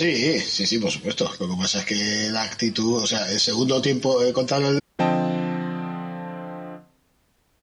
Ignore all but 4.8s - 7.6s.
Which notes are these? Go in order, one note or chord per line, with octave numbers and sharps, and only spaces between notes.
D3 F3 C4 D#5 G5 A5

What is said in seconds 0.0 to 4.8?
Sí, sí, sí, por supuesto. Lo que pasa es que la actitud, o sea, el segundo tiempo eh, contra el